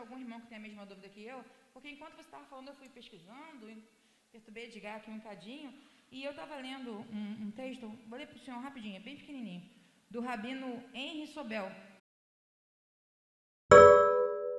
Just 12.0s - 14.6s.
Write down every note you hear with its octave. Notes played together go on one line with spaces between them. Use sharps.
G#4 B4 D5 E6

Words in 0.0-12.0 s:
algum irmão que tem a mesma dúvida que eu, porque enquanto você estava falando, eu fui pesquisando, perturbei Edgar aqui um bocadinho, e eu estava lendo um, um texto, vou ler para o senhor rapidinho, é bem pequenininho, do rabino Henry Sobel.